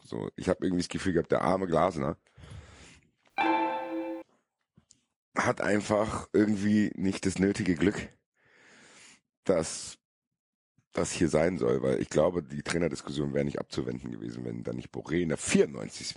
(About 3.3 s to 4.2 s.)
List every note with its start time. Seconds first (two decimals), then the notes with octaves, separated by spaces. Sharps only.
3.38 G5
3.41 A5
3.43 E4
3.46 C5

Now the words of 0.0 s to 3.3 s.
So, ich habe irgendwie das Gefühl gehabt, der arme Glasner,